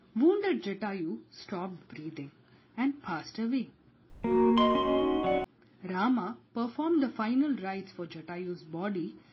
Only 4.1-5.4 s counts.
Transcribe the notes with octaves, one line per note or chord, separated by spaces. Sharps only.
A#3 F#4
D#5 C6
C#4 F#4
D#4
F#3 D5 F#5